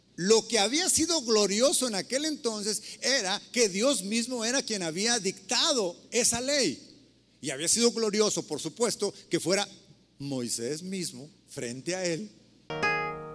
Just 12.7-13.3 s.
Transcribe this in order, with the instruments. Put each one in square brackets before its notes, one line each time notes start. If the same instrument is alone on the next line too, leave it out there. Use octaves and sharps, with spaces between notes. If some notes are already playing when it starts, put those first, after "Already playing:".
Already playing: [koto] D#3 F#3 A#3 A#4
G#4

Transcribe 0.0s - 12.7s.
lo que había sido glorioso en aquel entonces era que Dios mismo era quien había dictado esa ley. Y había sido glorioso, por supuesto, que fuera Moisés mismo frente a él